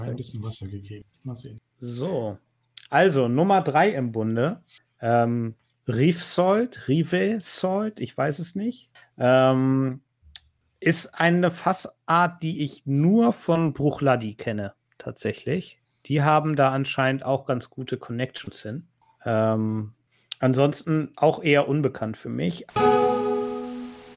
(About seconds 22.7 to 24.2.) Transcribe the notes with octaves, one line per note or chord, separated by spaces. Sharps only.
B3 G#4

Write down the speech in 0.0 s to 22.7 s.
ein bisschen Wasser gegeben. Mal sehen. So. Also, Nummer drei im Bunde. Ähm, Reef Salt, Rive Salt, ich weiß es nicht. Ähm, ist eine Fassart, die ich nur von Bruchladi kenne, tatsächlich. Die haben da anscheinend auch ganz gute Connections hin. Ähm, ansonsten auch eher unbekannt für mich.